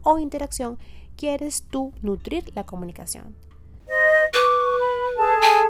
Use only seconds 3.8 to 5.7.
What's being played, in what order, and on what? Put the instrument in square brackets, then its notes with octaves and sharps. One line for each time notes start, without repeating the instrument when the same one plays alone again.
[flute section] C5 D#5
[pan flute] B4 [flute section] C#6 D6
[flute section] B5
G#4 A4 A5
[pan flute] G#5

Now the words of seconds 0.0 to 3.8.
o interacción quieres tú nutrir la comunicación.